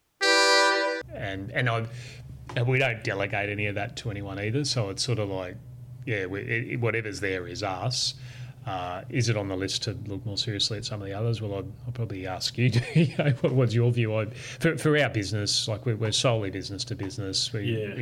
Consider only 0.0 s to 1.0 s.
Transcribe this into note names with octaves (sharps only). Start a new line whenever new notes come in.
E4 G4 B4 D5